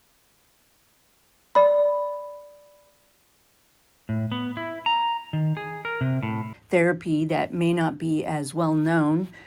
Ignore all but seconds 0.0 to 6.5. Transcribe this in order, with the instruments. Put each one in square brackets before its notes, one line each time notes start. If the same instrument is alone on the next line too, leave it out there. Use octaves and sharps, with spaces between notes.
[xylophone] D5 B5
[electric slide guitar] A2
B3
E4
A#5
D#3
G#4
A#4
C3
A2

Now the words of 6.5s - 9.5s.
therapy that may not be as well known